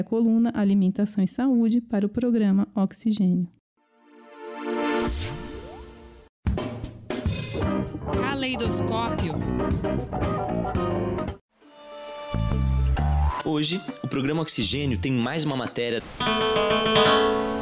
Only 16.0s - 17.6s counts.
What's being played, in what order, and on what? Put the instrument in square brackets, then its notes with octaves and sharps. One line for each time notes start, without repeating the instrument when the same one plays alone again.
[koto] B3
A3
A3
G#3
A3
A3
G#3 B3
A3 C#4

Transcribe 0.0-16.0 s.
coluna Alimentação e Saúde para o programa Oxigênio. Caleidoscópio. Hoje, o programa Oxigênio tem mais uma matéria